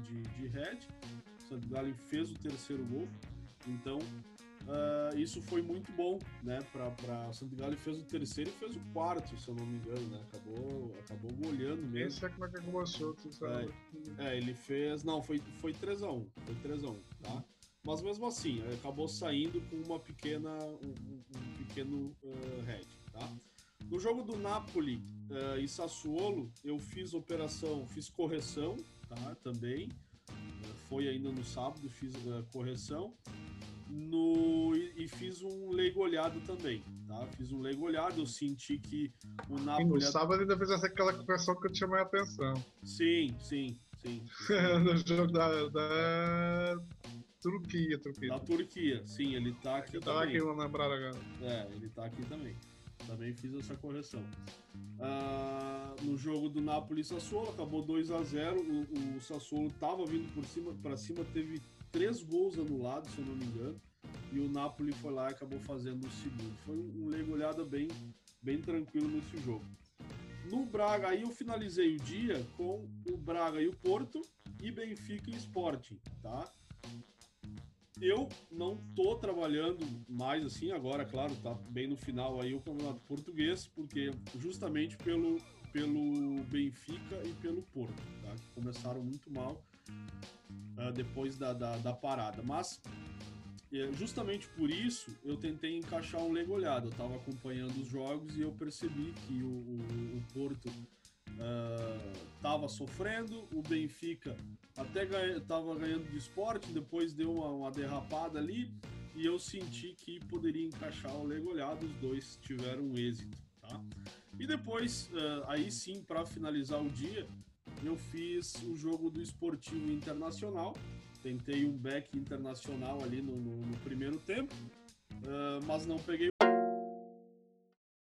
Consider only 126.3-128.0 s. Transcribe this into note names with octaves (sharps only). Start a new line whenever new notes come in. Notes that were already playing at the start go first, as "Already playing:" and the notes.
F#3 A#3 F4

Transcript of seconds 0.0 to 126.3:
de, de head. O St. Gallen fez o terceiro gol. Então, Uh, isso foi muito bom, né? Para o Santo Galo fez o terceiro e fez o quarto, se eu não me engano, né? Acabou, acabou goleando mesmo. Esse é como é que outras, sabe? É, ele fez. Não, foi, foi 3x1. Foi 3x1, tá? Mas mesmo assim, acabou saindo com uma pequena, um, um pequeno uh, head, tá? No jogo do Napoli uh, e Sassuolo, eu fiz operação, fiz correção, tá? Também. foi ainda no sábado, fiz correção no e, e, fiz um leigolhado também, tá? Fiz um leigolhado, eu senti que o Napoli... E no sábado ainda fez aquela correção que eu te chamei a atenção. Sim, sim, sim. no jogo da, da, Turquia, Turquia. Da Turquia, sim, ele tá aqui eu também. Tava aqui lembrar agora. É, ele tá aqui também. Também fiz essa correção. Ah, no jogo do Napoli Sassuolo, acabou 2 a 0 o, o Sassuolo tava vindo por cima, para cima, teve três gols anulados, se eu não me engano, e o Napoli foi lá e acabou fazendo o segundo. Foi um legolhada bem, bem tranquilo nesse jogo. No Braga, aí eu finalizei o dia com o Braga e o Porto e Benfica e Sporting, tá? Eu não tô trabalhando mais assim agora, claro, tá bem no final aí o campeonato português, porque justamente pelo, pelo Benfica e pelo Porto, tá? Que começaram muito mal depois da, da, da, parada. Mas é, justamente por isso eu tentei encaixar um legolhado. Eu estava acompanhando os jogos e eu percebi que o, o, o Porto estava uh, sofrendo, o Benfica até estava ganha, ganhando de esporte, depois deu uma, uma, derrapada ali e eu senti que poderia encaixar o legolhado, os dois tiveram êxito. Tá? E depois, uh, aí sim, para finalizar o dia, eu fiz o jogo do Esportivo Internacional. Tentei um back internacional ali no, no, no primeiro tempo, uh, mas não peguei